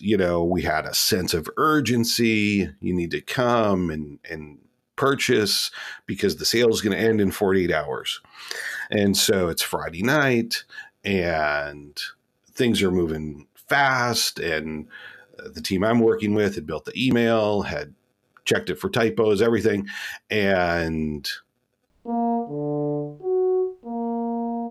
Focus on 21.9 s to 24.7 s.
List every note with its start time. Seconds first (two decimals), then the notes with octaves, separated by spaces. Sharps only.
22.06 A#3
22.48 D3
23.21 F#4
23.85 A#3